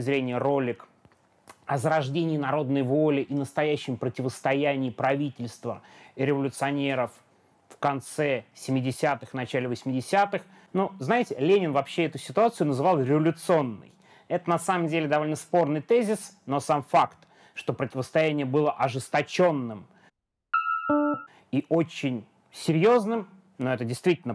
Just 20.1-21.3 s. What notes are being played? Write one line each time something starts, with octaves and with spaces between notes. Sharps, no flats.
E6 F6
D4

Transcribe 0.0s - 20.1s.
зрения, ролик о зарождении народной воли и настоящем противостоянии правительства и революционеров в конце 70-х, начале 80-х. Ну, знаете, Ленин вообще эту ситуацию называл революционной. Это на самом деле довольно спорный тезис, но сам факт, что противостояние было ожесточенным